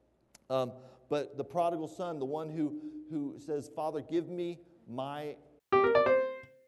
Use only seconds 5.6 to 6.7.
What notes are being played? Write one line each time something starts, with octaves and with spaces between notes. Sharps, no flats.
G4
A#4
D5
C5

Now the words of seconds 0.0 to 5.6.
Um, but the prodigal son, the one who, who says, Father, give me my,